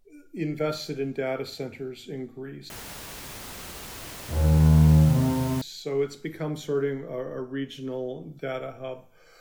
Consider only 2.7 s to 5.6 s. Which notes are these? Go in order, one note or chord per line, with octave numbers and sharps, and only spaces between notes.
D#2
C3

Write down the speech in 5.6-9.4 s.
So it's become sort of a, a regional data hub.